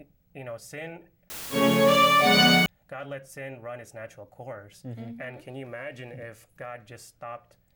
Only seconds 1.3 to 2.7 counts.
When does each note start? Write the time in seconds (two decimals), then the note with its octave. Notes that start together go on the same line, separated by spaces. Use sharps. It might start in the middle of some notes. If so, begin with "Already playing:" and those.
1.51 C#3 F3 A3 C#4 C#5
1.86 D5
2.21 D3 F3 G#3 B3 F#5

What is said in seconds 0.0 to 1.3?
you know, sin